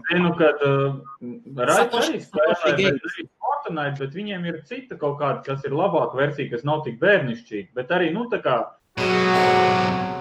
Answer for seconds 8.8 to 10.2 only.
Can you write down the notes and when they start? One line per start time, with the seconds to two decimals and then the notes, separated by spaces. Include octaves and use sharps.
8.98 B1 B2 F#3 G#3 F#4
9.34 B1 G#2 C3 D#3 A3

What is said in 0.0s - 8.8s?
Es zinu, ka uh, Raits arī Fortnite, bet viņiem ir cita kaut kāda, kas ir labāka versija, kas nav tik bērnišķīga, bet arī, nu, tā kā